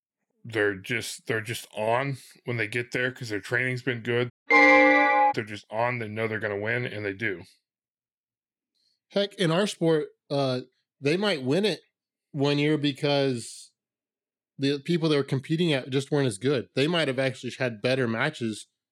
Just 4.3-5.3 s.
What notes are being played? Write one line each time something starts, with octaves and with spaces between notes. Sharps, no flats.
D4 A#4 C5 G#5 C6 D6 B6 C7